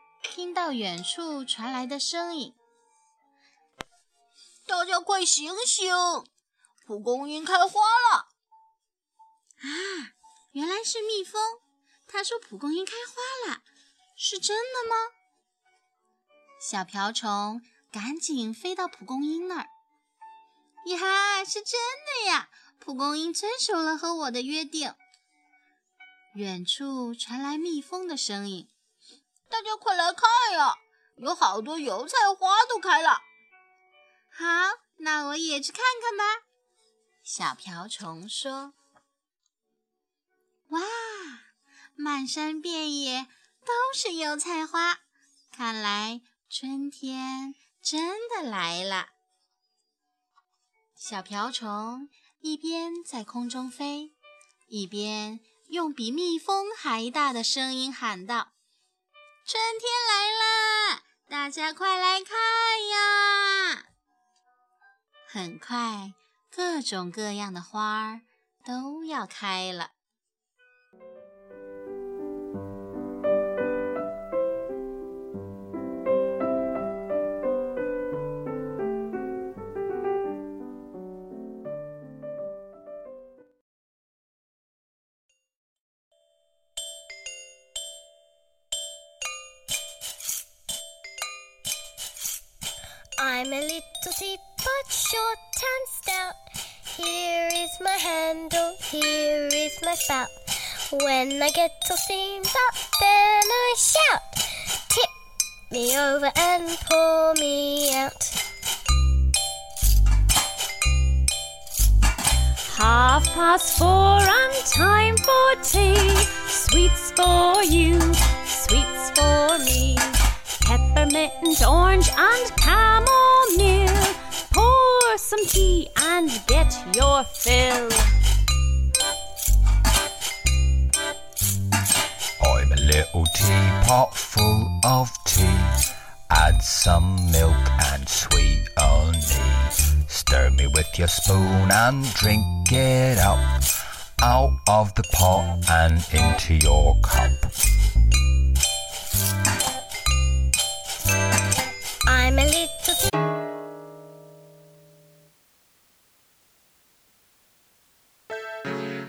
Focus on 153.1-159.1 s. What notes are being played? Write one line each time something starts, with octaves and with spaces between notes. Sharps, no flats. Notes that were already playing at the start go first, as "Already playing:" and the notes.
D#3 D4 G#4 D#5 E5
A4 E5 G6
C#3 F#3 A3